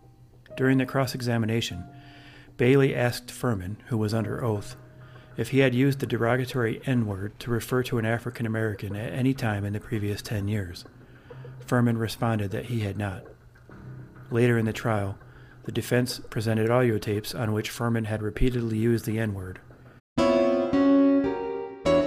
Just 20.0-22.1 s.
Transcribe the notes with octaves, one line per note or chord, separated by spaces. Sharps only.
B3 C4 E4 F4 C5 C#5
C#4 F#4
G4 A#4
E2 D4 E4 F#4 C#5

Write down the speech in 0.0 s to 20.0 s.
During the cross examination, Bailey asked Fuhrman, who was under oath, if he had used the derogatory N word to refer to an African American at any time in the previous 10 years. Fuhrman responded that he had not. Later in the trial, the defense presented audio tapes on which Fuhrman had repeatedly used the N word.